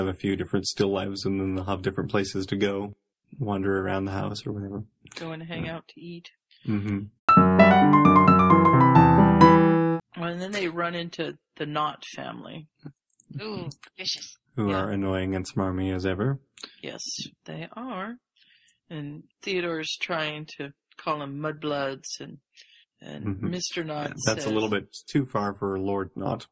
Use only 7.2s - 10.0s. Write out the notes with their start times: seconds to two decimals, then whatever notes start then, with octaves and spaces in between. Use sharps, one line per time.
7.29 E6
7.37 F#2
7.58 G3 E5
7.71 F#5
7.82 D3
7.93 C6
8.05 F#2 D6
8.16 C6
8.28 F#2 E6
8.39 D6
8.50 E3 C6
8.65 C6
8.73 C3
8.80 B5
8.95 E2 A5
9.18 G3
9.41 E3 B5